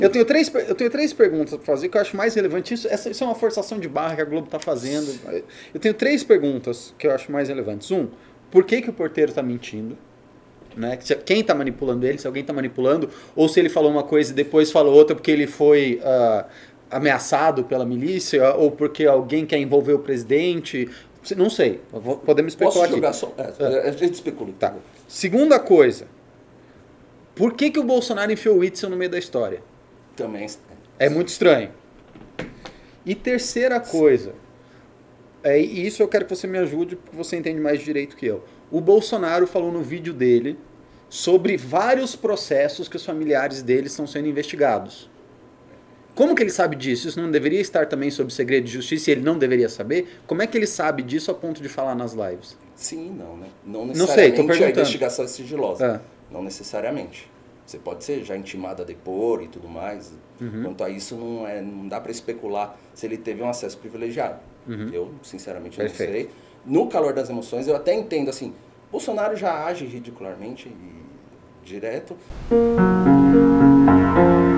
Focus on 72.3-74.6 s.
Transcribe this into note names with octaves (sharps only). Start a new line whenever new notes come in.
A#3
F#3
C#3
A#3
C#3
F#2
F3